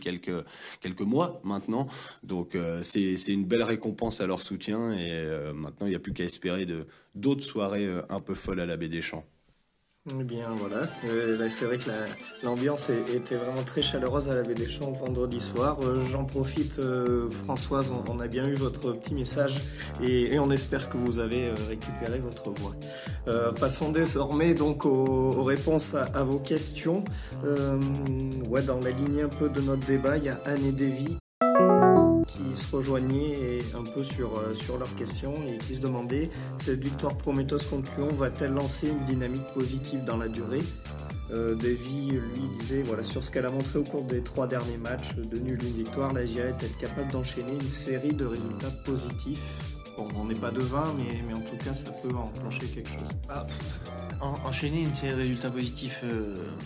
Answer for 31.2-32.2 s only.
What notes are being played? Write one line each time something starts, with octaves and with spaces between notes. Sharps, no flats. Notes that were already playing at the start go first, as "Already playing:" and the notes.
B3 E5
F#3 C#5
G#4
B2 F#4
E2 E4